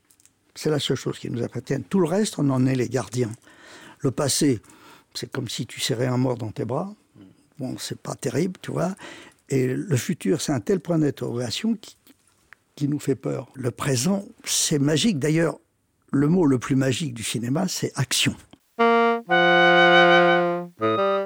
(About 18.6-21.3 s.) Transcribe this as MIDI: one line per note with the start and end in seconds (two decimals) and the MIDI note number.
18.79 19.14 58
19.30 20.64 53
19.30 20.40 78
20.82 20.93 45
20.82 21.16 87
20.98 21.23 55